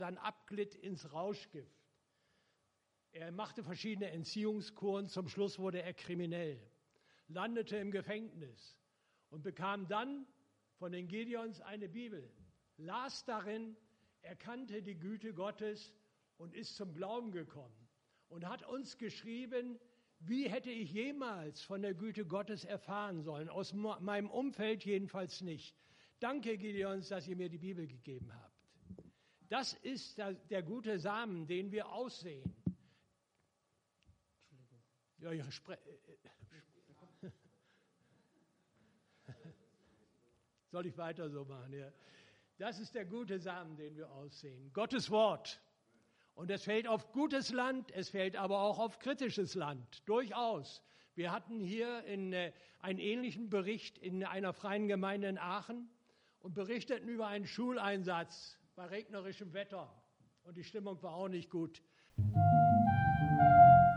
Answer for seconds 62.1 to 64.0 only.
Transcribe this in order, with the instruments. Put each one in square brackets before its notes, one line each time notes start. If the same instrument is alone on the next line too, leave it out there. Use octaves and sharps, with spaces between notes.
[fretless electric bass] G#2
[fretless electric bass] D#3 [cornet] F5
[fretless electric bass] A#3
G#2
[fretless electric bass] F1 [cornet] G5
[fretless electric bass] D#2
D3
[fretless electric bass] F1 [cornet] F5
[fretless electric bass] F1